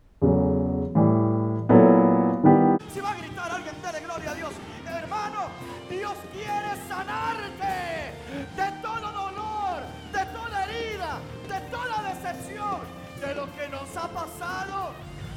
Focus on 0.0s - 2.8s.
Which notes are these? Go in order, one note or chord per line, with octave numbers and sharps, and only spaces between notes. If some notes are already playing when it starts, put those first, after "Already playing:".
E2 C#3 F#3 A3
A2 E3 G3
A#2 F#3 B3 E4 A4
D#3 G3 B3 E4 G4